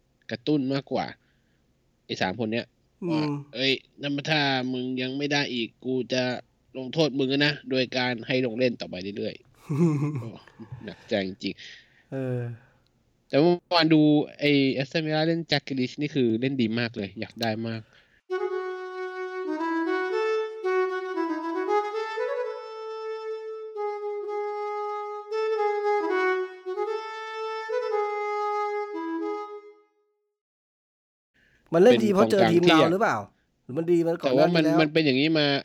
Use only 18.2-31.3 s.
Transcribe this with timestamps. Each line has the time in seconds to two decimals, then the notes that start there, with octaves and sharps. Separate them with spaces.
18.30 F#4
18.39 G#4
18.48 F#4
19.46 D#4
19.59 E4
19.85 F#4
20.11 A4
20.63 F#4
20.89 F#4
21.03 F#4
21.15 E4
21.28 D#4
21.41 E4
21.54 F#4
21.67 G#4
21.83 G#4
21.93 A4
22.19 B4
22.27 C#5
22.35 B4
22.45 A4
23.75 G#4
24.01 G#4
24.22 F#4
24.27 G#4
25.31 A4
25.51 A4
25.57 G#4
25.83 G#4
26.02 E4
26.08 F#4
26.66 F#4
26.75 G#4
26.86 A4
27.71 B4
27.81 A4
27.90 G#4
28.93 E4
29.20 G#4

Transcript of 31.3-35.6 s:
มันเล่นดีเพราะเจอทีมเป็นกองกลางที่เราหรือเปล่าหรือมันดีมันก่อแต่นหว่าน้ามันนี้แล้วมันเป็นอย่างนี้มา